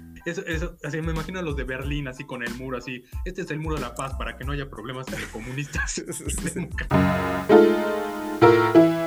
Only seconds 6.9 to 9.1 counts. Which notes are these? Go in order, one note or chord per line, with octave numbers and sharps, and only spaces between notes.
C#2 F#2
G#3 A3 D#4 F4 A4
A2 F4 A#4 E6
E3 E4